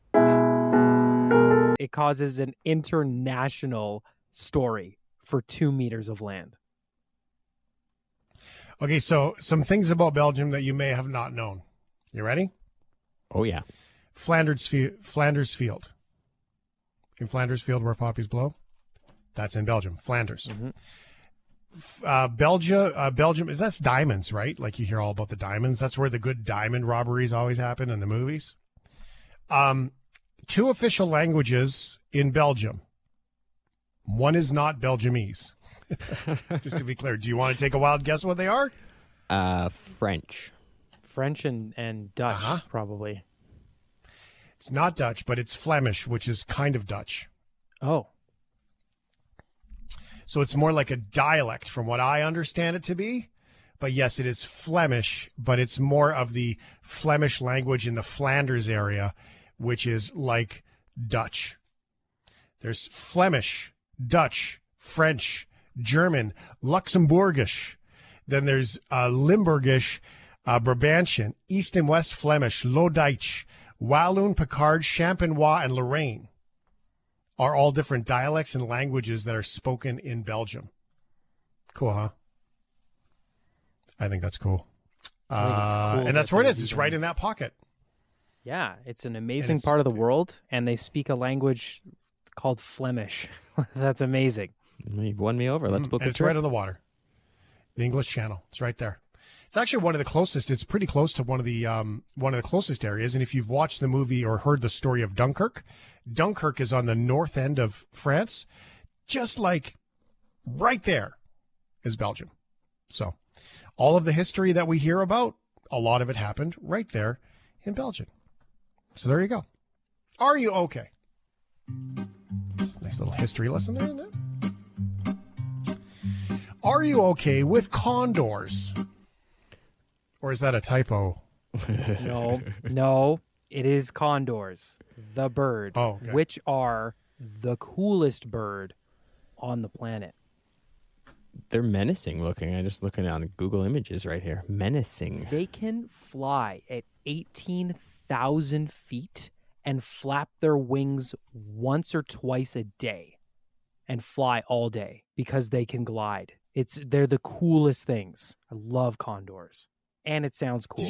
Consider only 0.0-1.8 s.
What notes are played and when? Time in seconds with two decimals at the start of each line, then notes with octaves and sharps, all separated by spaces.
0.14 B2 G#3 E4
0.72 B2 G#3
1.31 B2 G#3 A#4
1.51 A4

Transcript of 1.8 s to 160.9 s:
it causes an international story for two meters of land. Okay, so some things about Belgium that you may have not known. You ready? Oh yeah. Flanders, Fe- Flanders Field. In Flanders Field, where poppies blow. That's in Belgium. Flanders. F- Uh, Belgium, uh, Belgium. That's diamonds, right? Like you hear all about the diamonds. That's where the good diamond robberies always happen in the movies. Um, two official languages in Belgium. One is not Belgiumese. Just to be clear, do you want to take a wild guess what they are? Uh, French. French and and Dutch Uh-huh. probably. It's not Dutch, but it's Flemish, which is kind of Dutch. Oh, So it's more like a dialect from what I understand it to be. But yes, it is Flemish, but it's more of the Flemish language in the Flanders area, which is like Dutch. There's Flemish, Dutch, French, German, Luxembourgish. Then there's uh, Limburgish, uh, Brabantian, East and West Flemish, Low Deutsch, Walloon, Picard, Champenois, and Lorraine are all different dialects and languages that are spoken in Belgium. Cool, huh? I think that's cool. I think it's Uh, cool and that's that where it is. they. It's right in that pocket. yeah, it's an amazing it's- part of the world, and they speak a language called Flemish. that's amazing. You've won me over. Let's Mm, book and a it's right on the water. The English Channel. It's right there. It's actually one of the closest. It's pretty close to one of the um, one of the closest areas. And if you've watched the movie or heard the story of Dunkirk, Dunkirk is on the north end of France, just like right there is Belgium. So all of the history that we hear about, a lot of it happened right there in Belgium. So there you go. Are you okay? Nice little history lesson there, isn't it? Are you okay with condors? Or is that a typo? No, no, it is condors, the bird, Oh, okay. which are the coolest bird on the planet. They're menacing looking. I'm just looking on Google Images right here. Menacing. They can fly at 18,000 feet and flap their wings once or twice a day and fly all day because they can glide. It's they're the coolest things. I love condors. And it sounds cool. Did